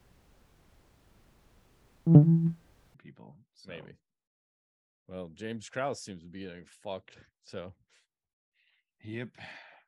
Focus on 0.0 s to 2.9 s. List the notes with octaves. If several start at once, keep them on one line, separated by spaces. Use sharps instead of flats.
E3
D3
E3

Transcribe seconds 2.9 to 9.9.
people. So. Maybe. Well, James Krause seems to be getting fucked. So. Yep.